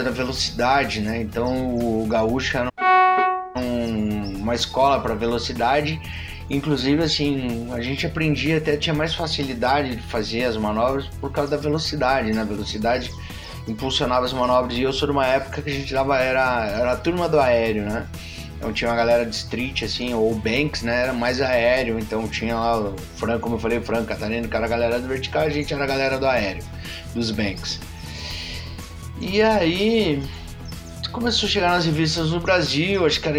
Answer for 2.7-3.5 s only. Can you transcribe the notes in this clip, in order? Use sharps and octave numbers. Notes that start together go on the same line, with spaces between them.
F#4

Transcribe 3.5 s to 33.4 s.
um, uma escola para velocidade Inclusive, assim, a gente aprendia, até tinha mais facilidade de fazer as manobras por causa da velocidade, né? A velocidade impulsionava as manobras. E eu sou de uma época que a gente dava, era, era a turma do aéreo, né? Então tinha uma galera de street, assim, ou banks, né? Era mais aéreo. Então tinha lá o Franco, como eu falei, o Franco, Catarina, que era a galera do vertical, a gente era a galera do aéreo, dos banks. E aí, começou a chegar nas revistas no Brasil, acho que era